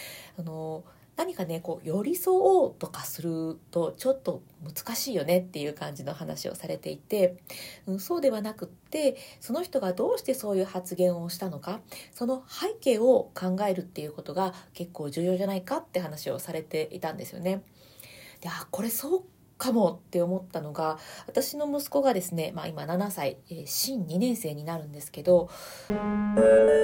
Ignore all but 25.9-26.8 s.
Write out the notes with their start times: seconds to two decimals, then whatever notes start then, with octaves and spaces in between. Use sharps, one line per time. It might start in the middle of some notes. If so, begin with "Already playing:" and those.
Already playing: G#3
26.37 A3 C#5
26.68 D5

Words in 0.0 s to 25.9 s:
あの、何かね、こう、寄り添おうとかすると、ちょっと難しいよねっていう感じの話をされていて、うんそうではなくって、その人がどうしてそういう発言をしたのか、その背景を考えるっていうことが結構重要じゃないかって話をされていたんですよね。で、あ、これそう かもって思ったのが、私の息子がですね、まあ今7歳、えー新2年生になるんですけど、